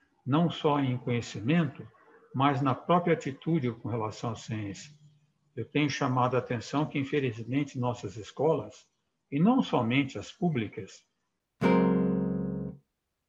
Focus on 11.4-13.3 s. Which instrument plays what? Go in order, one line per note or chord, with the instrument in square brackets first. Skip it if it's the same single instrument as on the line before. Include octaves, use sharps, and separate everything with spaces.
[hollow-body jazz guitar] C#2 F#3 G#3 C4 A#4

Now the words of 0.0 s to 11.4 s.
não só em conhecimento, mas na própria atitude com relação à ciência. Eu tenho chamado a atenção que, infelizmente, nossas escolas, e não somente as públicas,